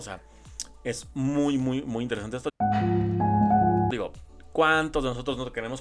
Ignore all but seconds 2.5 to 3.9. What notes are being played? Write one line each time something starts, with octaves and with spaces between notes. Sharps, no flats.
G#2 F#5
F3
F3
G#2 G#5
G#2
F#5
F3